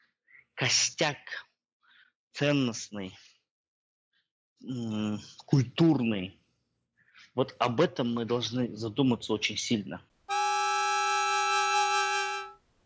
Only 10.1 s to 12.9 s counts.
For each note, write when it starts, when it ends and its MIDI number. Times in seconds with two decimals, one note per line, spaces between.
10.31 12.51 67
10.31 12.51 80
10.31 12.51 88